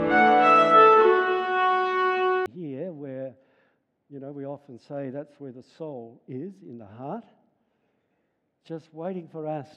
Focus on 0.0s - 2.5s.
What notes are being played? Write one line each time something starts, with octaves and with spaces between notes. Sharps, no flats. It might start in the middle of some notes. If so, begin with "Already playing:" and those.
Already playing: E3 A3 D4
F#5
E5
A4
F#4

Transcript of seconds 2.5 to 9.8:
here, where, you know, we often say that's where the soul is, in the heart, just waiting for us